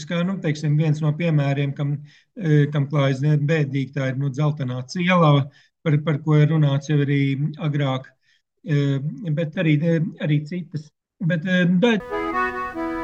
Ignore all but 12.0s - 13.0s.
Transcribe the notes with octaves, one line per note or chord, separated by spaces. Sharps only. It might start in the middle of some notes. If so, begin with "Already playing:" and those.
Already playing: B3
E4 G#4
B3 F#4
F#4
B3 E4